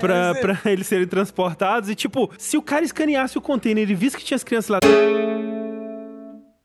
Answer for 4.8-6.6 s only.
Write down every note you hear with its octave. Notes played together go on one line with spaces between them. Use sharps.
A3 C#4 G#4